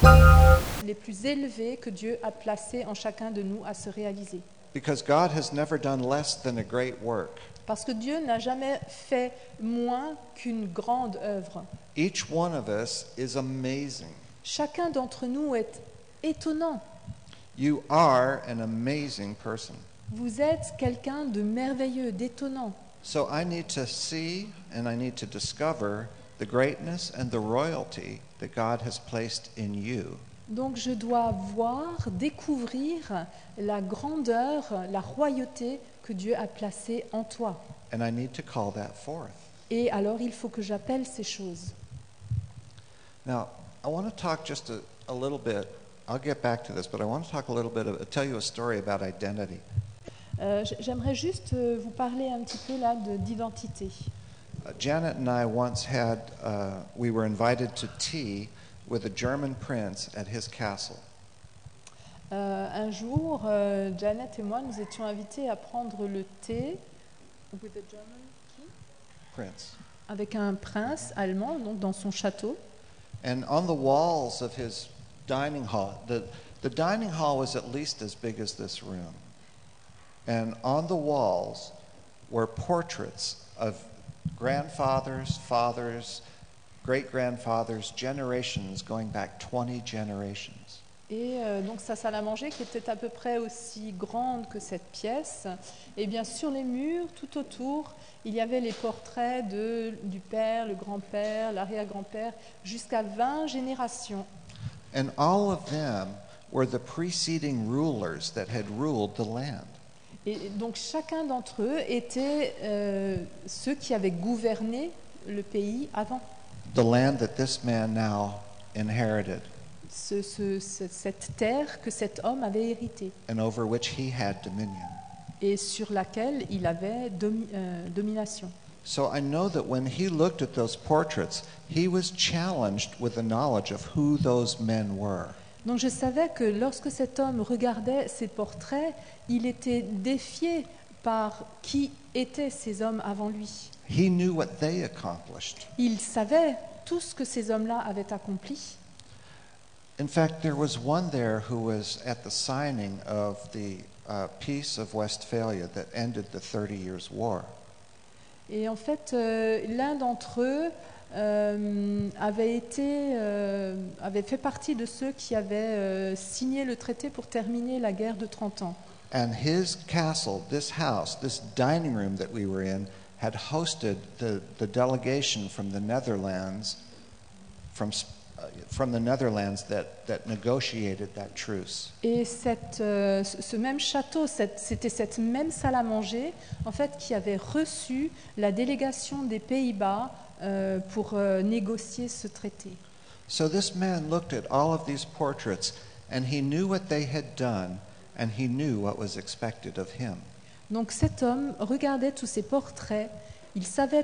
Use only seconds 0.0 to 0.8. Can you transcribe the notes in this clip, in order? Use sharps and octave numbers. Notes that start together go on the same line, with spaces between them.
G1 D#2 C5 G5 D#6 F6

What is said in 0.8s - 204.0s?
les plus élevées que Dieu a placées en chacun de nous à se réaliser. Because God has never done less than a great work. Parce que Dieu n'a jamais fait moins qu'une grande œuvre. Each one of us is amazing. Chacun d'entre nous est étonnant. You are an amazing person. Vous êtes quelqu'un de merveilleux, d'étonnant. So I need to see and I need to discover the greatness and the royalty that God has placed in you. Donc je dois voir, découvrir la grandeur, la royauté que Dieu a placée en toi. And I need to call that forth. Et alors il faut que j'appelle ces choses. Now, I want to talk just a, a little bit. I'll get back to this, but I want to talk a little bit, of, tell you a story about identity. Euh, J'aimerais juste euh, vous parler un petit peu là de- d'identité. Uh, Janet and I once had, uh, we were invited to tea with a German prince at his castle. Euh, un jour, euh, Janet et moi, nous étions invités à prendre le thé with a German king Prince. avec un prince allemand, donc dans son château. And on the walls of his dining hall, the, the dining hall was at least as big as this room. And on the walls were portraits of grandfathers, fathers, great grandfathers, generations going back 20 generations. Et euh, donc sa salle à manger, qui était à peu près aussi grande que cette pièce, et bien sur les murs, tout autour, il y avait les portraits de, du père, le grand-père, l'arrière-grand-père, jusqu'à 20 générations. And all of them were the preceding rulers that had ruled the land. Et donc chacun d'entre eux était euh, ceux qui avaient gouverné le pays avant. The land that this man now inherited Ce- ce- ce- cette terre que cet homme avait héritée and over which he had dominion. et sur laquelle il avait domi- euh, domination. So I know that when he looked at those portraits, he was challenged with the knowledge of who those men were. Donc je savais que lorsque cet homme regardait ces portraits, il était défié par qui étaient ces hommes avant lui. He knew what they accomplished. Il savait tout ce que ces hommes-là avaient accompli. In fact, there was one there who was at the signing of the uh, Peace of Westphalia that ended the Thirty Years' War. Et en fait, euh, l'un d'entre eux euh, avait, été, euh, avait fait partie de ceux qui avaient signé le traité pour terminer la guerre de 30 ans. And his castle, this house, this dining room that we were in, had hosted the, the delegation from the Netherlands, from, uh, from the Netherlands that, that negotiated that truce. Et cette, euh, ce même château, cette- c'était cette même salle à manger, en fait, qui avait reçu la délégation des Pays-Bas euh, pour euh, négocier ce traité. So this man looked at all of these portraits and he knew what they had done and he knew what was expected of him. Donc cet homme regardait tous ces portraits, il savait